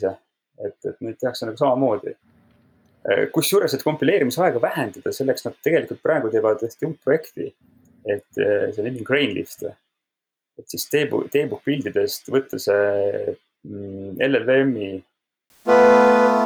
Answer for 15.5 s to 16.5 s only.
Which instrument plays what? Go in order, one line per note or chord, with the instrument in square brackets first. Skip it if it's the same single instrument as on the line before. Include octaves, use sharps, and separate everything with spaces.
[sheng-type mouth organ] A3 B3 F4 [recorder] B4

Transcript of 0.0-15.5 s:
et, et neid tehakse nagu samamoodi. kusjuures, et kompileerimisaega vähendada, selleks nad tegelikult praegu teevad ühte uut projekti. et see nimi on Grainlift. et siis Debug, Debug build idest võtta see mm, LLVM-i